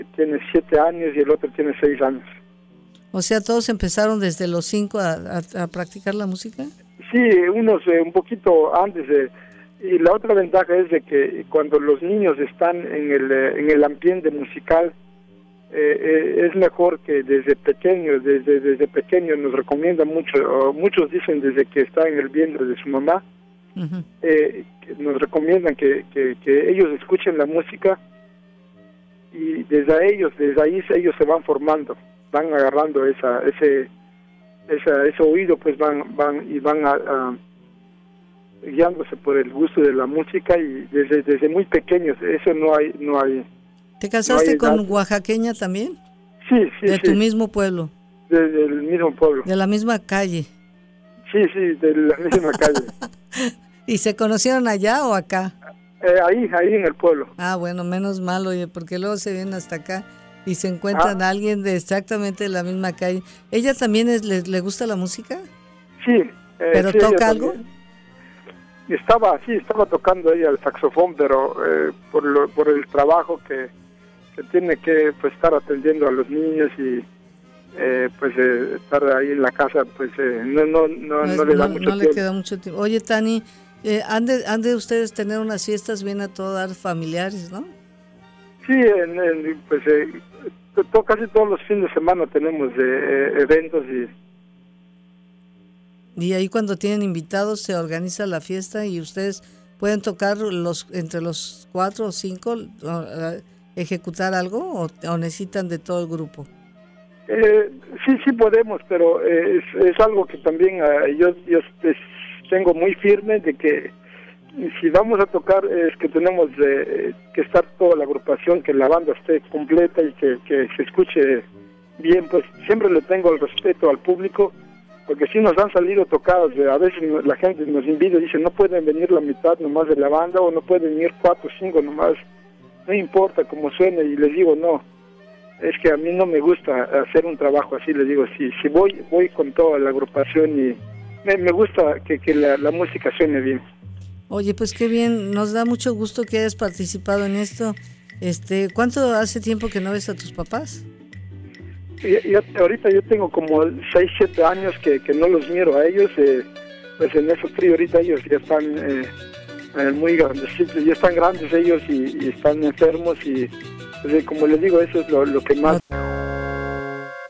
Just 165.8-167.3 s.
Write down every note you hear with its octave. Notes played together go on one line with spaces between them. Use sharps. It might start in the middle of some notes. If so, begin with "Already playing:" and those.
C#2 C#3 C5 C#5 F5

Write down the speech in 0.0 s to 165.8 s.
que tiene 7 años y el otro tiene 6 años. O sea, todos empezaron desde los 5 a, a, practicar la música? Sí, unos eh, un poquito antes de y la otra ventaja es de que cuando los niños están en el, eh, en el ambiente musical, eh, eh, es mejor que desde pequeños, desde, desde pequeños nos recomiendan mucho, muchos dicen desde que está en el vientre de su mamá, nos recomiendan que, que, ellos escuchen la música y desde ellos, desde ahí ellos se van formando, van agarrando esa, ese, esa, ese oído, pues van, van y van a guiándose por el gusto de la música y desde, desde muy pequeños, eso no hay, no hay. ¿Te casaste con oaxaqueña también? Sí, sí. De tu mismo pueblo. Del mismo pueblo. De la misma calle. Sí, sí, de la misma calle. ¿Y se conocieron allá o acá? Eh, ahí, ahí en el pueblo. Ah, bueno, menos mal, oye, porque luego se vienen hasta acá y se encuentran ah. a alguien de exactamente la misma calle. ¿Ella también es, le, gusta la música? Sí. Eh, ¿Pero toca algo? Estaba, sí, estaba tocando ella el saxofón, pero eh, por, lo, por el trabajo que, que tiene que pues, estar atendiendo a los niños y eh, pues estar ahí en la casa, pues no, no, no, no, le da mucho tiempo. No le queda mucho tiempo. Oye, Tani, eh, han, de, han, de, ustedes tener unas fiestas bien a todo dar familiares, ¿no? Sí, en, pues eh, casi todos los fines de semana tenemos eh, eventos y... Y ahí cuando tienen invitados se organiza la fiesta y ustedes pueden tocar los entre los cuatro o cinco, ejecutar algo o, necesitan de todo el grupo. sí, sí podemos, pero es, es, algo que también ah, yo, yo tengo muy firme de que si vamos a tocar es que tenemos que estar toda la agrupación, que la banda esté completa y que, se escuche bien, pues siempre le tengo el respeto al público, porque si nos han salido tocados, a veces la gente nos invita y dice no pueden venir la mitad nomás de la banda o no pueden venir cuatro o cinco nomás, no importa cómo suene y les digo no, es que a mí no me gusta hacer un trabajo así, les digo, si, si voy, voy con toda la agrupación y me, gusta que, la, música suene bien. Oye, pues qué bien, nos da mucho gusto que hayas participado en esto. Este, ¿Cuánto hace tiempo que no ves a tus papás? Ahorita yo tengo como 6, 7 años que, no los miro a ellos. Eh, pues en eso frío ahorita ellos ya están eh, eh, muy grandes, ya están grandes ellos y están enfermos y pues, como les digo, eso es lo, que más